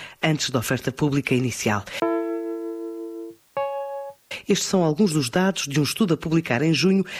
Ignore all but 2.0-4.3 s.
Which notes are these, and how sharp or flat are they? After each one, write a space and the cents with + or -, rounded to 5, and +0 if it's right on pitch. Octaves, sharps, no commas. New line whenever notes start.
E4 +30 A4 +35
C#5 +0 G#5 +15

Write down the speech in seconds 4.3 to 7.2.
Estes são alguns dos dados de um estudo a publicar em junho,